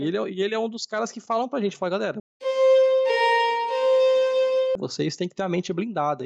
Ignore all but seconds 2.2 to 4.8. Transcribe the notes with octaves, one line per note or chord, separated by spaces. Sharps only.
C5
A#4
C5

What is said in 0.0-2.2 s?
e, ele é, e ele é um dos caras que falam pra gente, fala, galera,